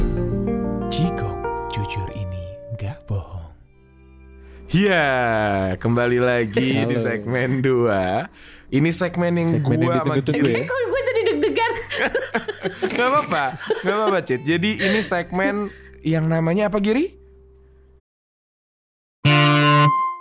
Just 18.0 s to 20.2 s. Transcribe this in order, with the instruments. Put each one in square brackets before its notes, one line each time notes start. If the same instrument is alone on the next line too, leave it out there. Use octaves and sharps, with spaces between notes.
[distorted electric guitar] D3 [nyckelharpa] F4
[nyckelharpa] C6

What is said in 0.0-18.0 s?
Ya, yeah, kembali lagi Halo. di segmen 2. Ini segmen yang segmen gua yang makin... Ya. Gue Gak apa-apa, gak apa-apa Cit Jadi ini segmen yang namanya apa Giri?